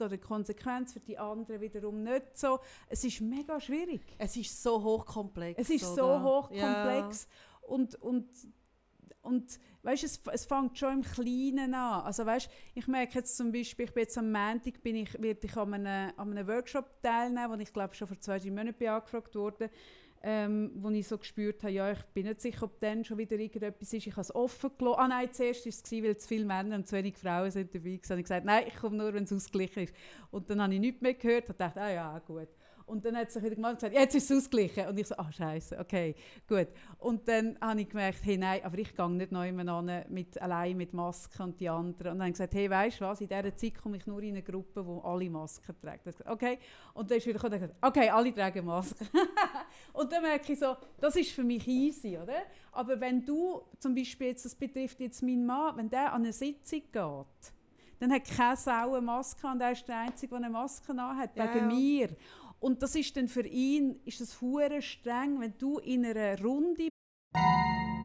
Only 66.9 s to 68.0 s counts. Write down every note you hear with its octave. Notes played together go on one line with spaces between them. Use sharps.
D2 E3 F3 G3 F#5 A#5 B5 C7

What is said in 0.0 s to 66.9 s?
oder eine Konsequenz, für die anderen wiederum nicht so. Es ist mega schwierig. Es ist so hochkomplex. Es ist so oder? hochkomplex und, und, und weißt, es, es fängt schon im Kleinen an. Also weißt, ich merke jetzt zum Beispiel, ich bin jetzt am Montag bin ich, werde ich an einem, an einem Workshop teilnehmen, wo ich glaube schon vor zwei, drei Monaten angefragt wurde, ähm, wo ich so gespürt habe, ja, ich bin nicht sicher, ob dann schon wieder irgendetwas ist. Ich habe es offen gelassen. Ah nein, zuerst war es, gewesen, weil zu viele Männer und zu wenig Frauen sind dabei waren. Ich gesagt, nein, ich komme nur, wenn es ausgeglichen ist. Und dann habe ich nichts mehr gehört und dachte, ah ja, gut. Und dann hat sie sich wieder gemacht und gesagt, jetzt ist es ausgeglichen. Und ich so, ah scheiße, okay, gut. Und dann habe ich gemerkt, hey, nein, aber ich gehe nicht neu an mit, allein mit Masken und die anderen. Und dann habe ich gesagt, hey, weißt du was, in dieser Zeit komme ich nur in eine Gruppe, wo alle Masken habe ich gesagt, okay. Und dann ist wieder gekommen und gesagt, okay, alle tragen Masken. und dann merke ich so, das ist für mich easy, oder? Aber wenn du zum Beispiel, jetzt, das betrifft jetzt meinen Mann, wenn der an eine Sitzung geht, dann hat keine Sau eine Maske und er ist der Einzige, der eine Maske hat, Ja, wegen ja. mir. Und das ist dann für ihn ist das hure streng, wenn du in einer Runde